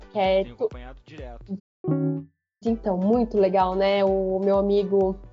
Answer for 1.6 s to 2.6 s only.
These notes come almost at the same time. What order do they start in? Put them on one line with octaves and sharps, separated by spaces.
F#4 D#3 C#4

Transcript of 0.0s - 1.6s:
Que é Tenho acompanhado direto.